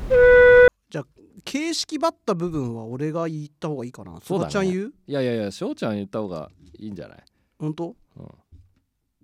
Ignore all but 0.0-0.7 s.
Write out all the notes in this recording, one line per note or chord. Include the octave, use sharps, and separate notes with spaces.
C5
B4